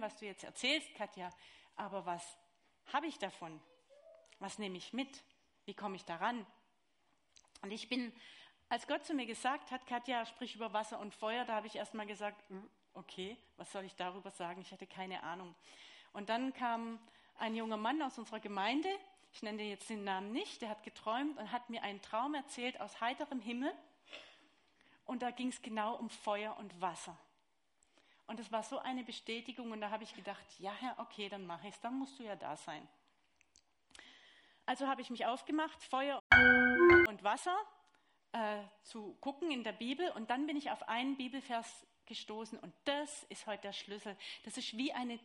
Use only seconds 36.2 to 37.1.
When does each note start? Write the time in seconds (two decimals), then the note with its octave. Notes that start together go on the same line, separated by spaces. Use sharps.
36.32 B3 F#6 G6 C#7
36.77 F4
36.90 F#6 C7